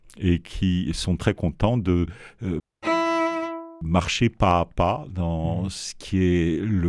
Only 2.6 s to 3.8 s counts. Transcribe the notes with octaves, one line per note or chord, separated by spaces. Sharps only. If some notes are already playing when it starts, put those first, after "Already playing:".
E4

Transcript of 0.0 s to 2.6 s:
et qui sont très contents de euh,